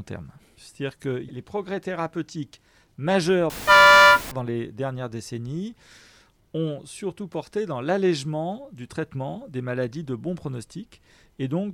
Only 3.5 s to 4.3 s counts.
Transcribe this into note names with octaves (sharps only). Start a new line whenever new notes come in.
D5 B5 F6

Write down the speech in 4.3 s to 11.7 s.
dans les dernières décennies ont surtout porté dans l'allègement du traitement des maladies de bon pronostic et donc